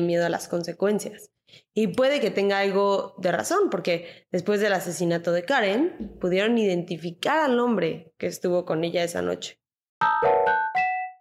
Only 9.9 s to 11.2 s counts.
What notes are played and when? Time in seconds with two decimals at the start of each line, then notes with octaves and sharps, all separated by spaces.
10.01 A5 A#5 D#6 E6 G6
10.22 A#4 B4 C#5 E5 F#5 A5
10.46 A5 F#6 G6
10.75 F#5 B6 E7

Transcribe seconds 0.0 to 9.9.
miedo a las consecuencias. Y puede que tenga algo de razón, porque después del asesinato de Karen, pudieron identificar al hombre que estuvo con ella esa noche,